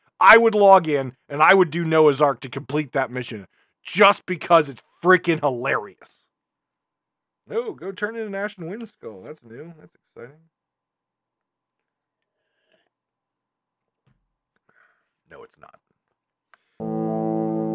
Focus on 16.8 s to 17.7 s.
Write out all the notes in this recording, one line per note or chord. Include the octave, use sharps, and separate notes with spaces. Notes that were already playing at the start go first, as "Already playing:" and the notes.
Already playing: A2 E3
E4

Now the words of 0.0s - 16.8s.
I would log in and I would do Noah's Ark to complete that mission just because it's freaking hilarious. No, go turn in an Ashen Wind Skull. That's new. That's exciting. No, it's not.